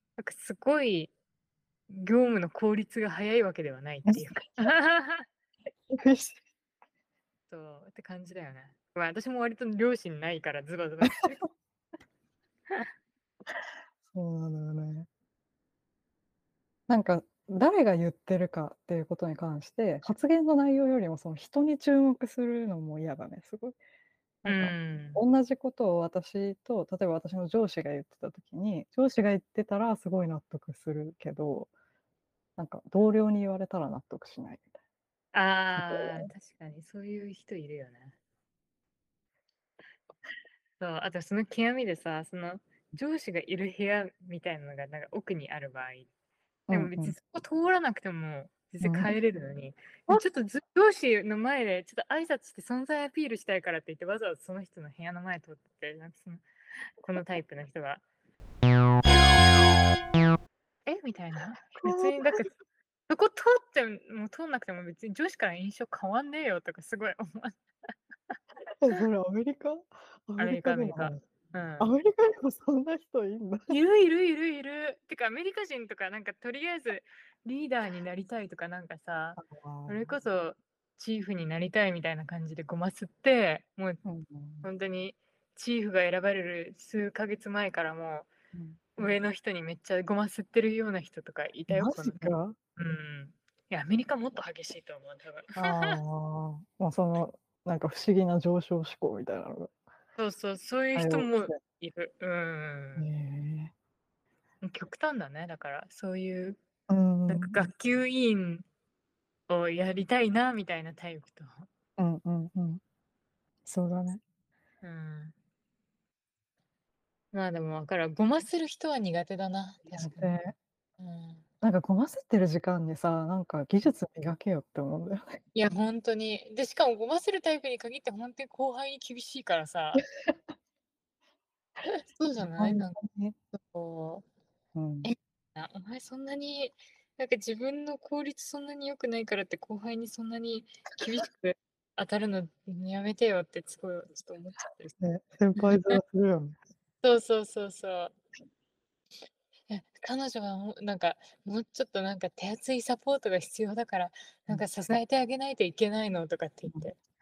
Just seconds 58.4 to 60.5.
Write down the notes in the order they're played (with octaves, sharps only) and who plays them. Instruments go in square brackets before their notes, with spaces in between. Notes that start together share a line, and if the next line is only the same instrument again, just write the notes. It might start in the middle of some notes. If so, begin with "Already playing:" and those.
[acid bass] B2
[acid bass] C#2 [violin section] F4 F#5 G#6
[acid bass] F2
E3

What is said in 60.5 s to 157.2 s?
え？みたいな。別に、だってそこ通っても通んなくても別に上司から印象変わんねえよとかすごい思う。な。え、それアメリカ？アメリカアメリうんアメリカにもそんな人いんだ。いるいるいるいる。てかアメリカ人とかなんかとりあえずリーダーになりたいとかなんかさ、それこそチーフになりたいみたいな感じでごますって、もう本当にチーフが選ばれる数ヶ月前からもう上の人にめっちゃごますってるような人とかいたよ。マジか？うん。いや、アメリカもっと激しいと思う、多分。ああ、もうその、なんか不思議な上昇志向みたいなのが。そうそう、そういう人もいる。うん。へ極端だね。だから、そういう、えうん。なんか学級委員をやりたいな、みたいなタイプと。うんうんうん。そうだね。うん。まあでも分からん。ごまする人は苦手だな。確かに。でうん、なんかごませってる時間にさ、なんか技術磨けよって思うんだよね。いや、本当に。で、しかもごまするタイプに限って本当に後輩に厳しいからさ。そうじゃない？なんかね。こうん。えあお前そんなに、なんか自分の効率そんなに良くないからって後輩にそんなに厳しく当たるのやめてよってすごいちょっと思っちゃってる。ね、先輩面するよね。そうそうそうそう。いや彼女はなんかもうちょっとなんか手厚いサポートが必要だからなんか支えてあげないといけないのとかって言って